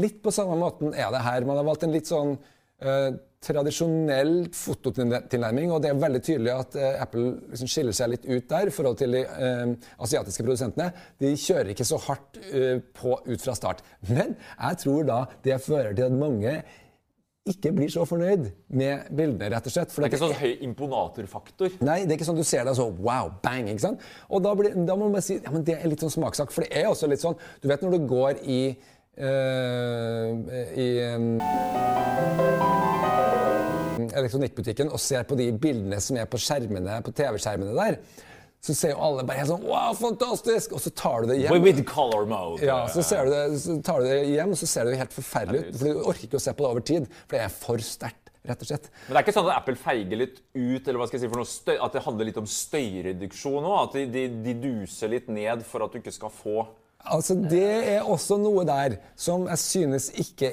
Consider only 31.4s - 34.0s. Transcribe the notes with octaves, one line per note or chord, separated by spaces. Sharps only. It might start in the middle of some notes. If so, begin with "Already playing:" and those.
Already playing: F#2 A3 F#5 A5
C4
B2 D#5 F#5
B2 E5 G5
E3 C5 E5
G3 C5 E5
F#2 G5 B5
F#2 A5 C6
G5
B2 D#5 F#5
C5 E5
A3
B4 D#5
D#4 C5 E5
E2